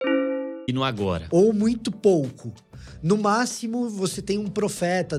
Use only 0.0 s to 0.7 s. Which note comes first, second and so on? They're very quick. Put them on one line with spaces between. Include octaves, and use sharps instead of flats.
C5 C#4 E4